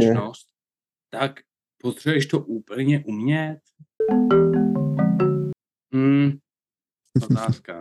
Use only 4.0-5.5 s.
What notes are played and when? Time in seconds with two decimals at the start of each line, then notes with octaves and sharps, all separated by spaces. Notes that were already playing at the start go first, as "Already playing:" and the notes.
Already playing: A4
4.09 G#3 B3
4.31 E3 G4
4.54 G#3 B3
4.76 D3
4.97 F3 G#3 C4
5.19 D3 F#4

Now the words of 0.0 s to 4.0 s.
zbytečnost, tak potřebuješ to úplně umět?